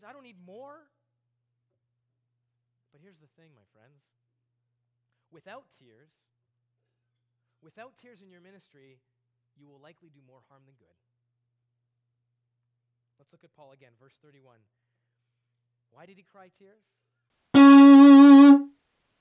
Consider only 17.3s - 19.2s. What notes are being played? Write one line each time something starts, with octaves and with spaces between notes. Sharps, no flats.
C#4